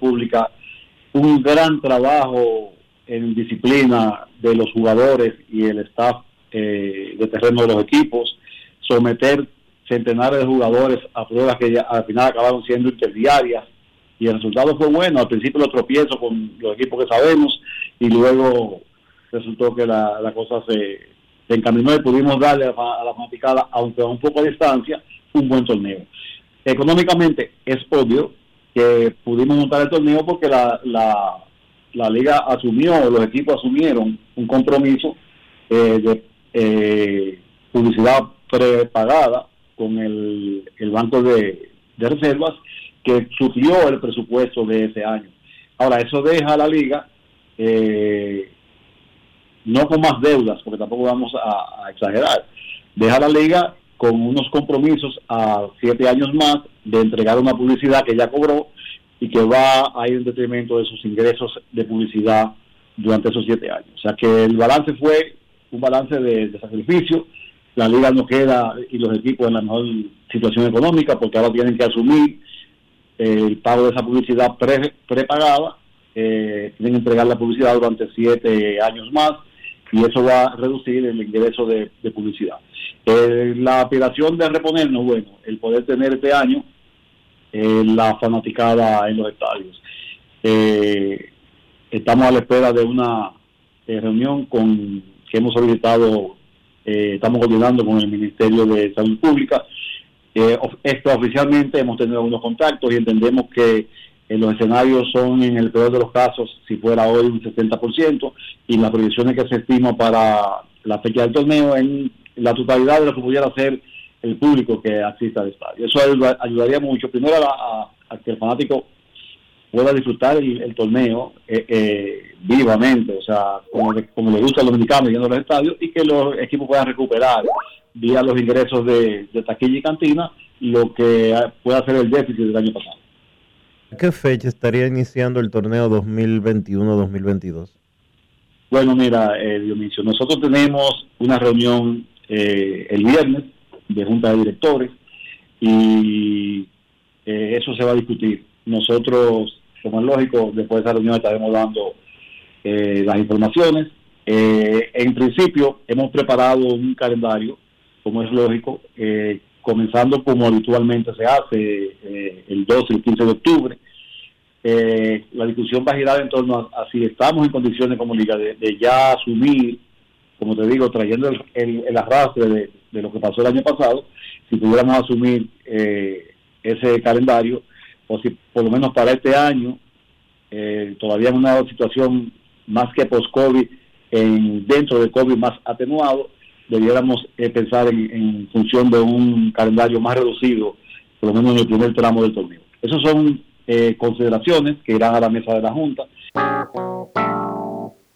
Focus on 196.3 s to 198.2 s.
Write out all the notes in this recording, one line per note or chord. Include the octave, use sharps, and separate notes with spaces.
A#1 C#4 G4 G#4 D5
B2 F#3
A#1 G3 A3 F4 E5